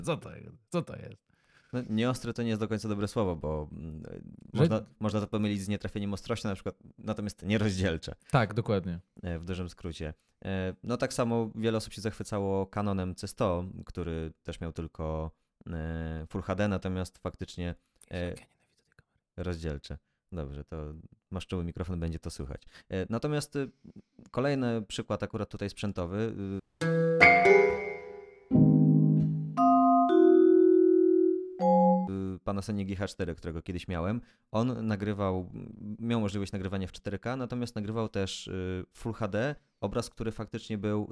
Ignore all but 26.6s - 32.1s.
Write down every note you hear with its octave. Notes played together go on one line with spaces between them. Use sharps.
E3
F#3 F5 C7 C#7
G3 G4 G#4 B4
D#3 G#3 B3 C4
C4 F5 D#6
E4 F#4
F#3 C5 G#5